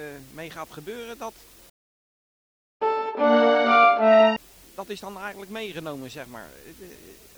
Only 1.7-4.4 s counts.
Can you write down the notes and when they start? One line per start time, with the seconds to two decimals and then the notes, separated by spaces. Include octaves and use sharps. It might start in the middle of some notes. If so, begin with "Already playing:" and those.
2.82 A4
3.18 A#3 D4 F#5
3.68 F5 D6
4.00 A3 E5 A#5